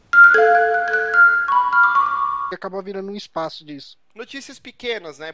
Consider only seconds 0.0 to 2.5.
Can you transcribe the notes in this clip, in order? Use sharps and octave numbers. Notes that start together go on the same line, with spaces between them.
F6
F#6
A4 F5 G#6
F#6
F#6
G#6
F#6
F6
F6
C#6
B5
F6
D6
C#6
D6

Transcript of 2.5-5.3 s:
acaba virando um espaço disso. Notícias pequenas, né?